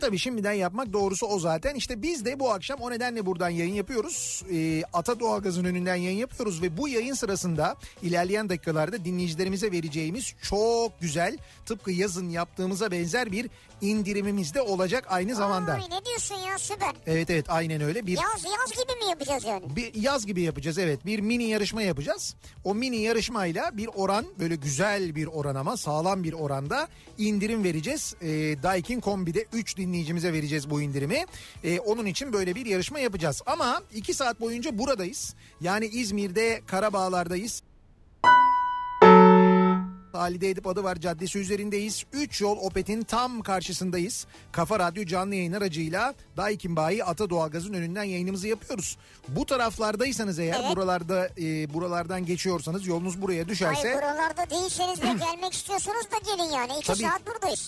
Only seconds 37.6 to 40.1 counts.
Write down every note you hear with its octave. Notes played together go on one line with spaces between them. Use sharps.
B5 F#6
F#3 A4